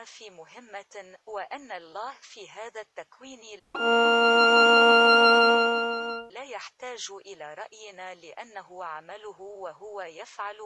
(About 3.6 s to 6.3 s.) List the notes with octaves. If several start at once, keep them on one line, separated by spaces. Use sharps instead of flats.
A#3 F6